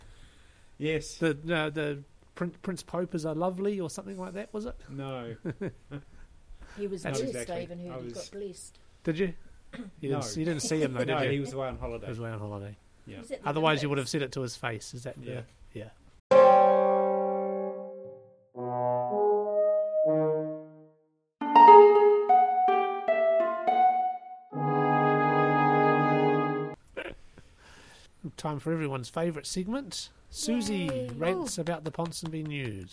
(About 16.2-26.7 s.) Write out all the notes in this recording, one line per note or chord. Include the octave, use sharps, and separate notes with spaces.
G3 C#4 C5
B2
G#3
D#5
D#3
D4
A#5
G#4
G#4
F#5
G4
E5
F4
F#5
D3 D#3 B3 G#4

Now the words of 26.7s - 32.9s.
yeah? Time for everyone's favourite segment. Siouxsie Yay. rants about the Ponsonby news.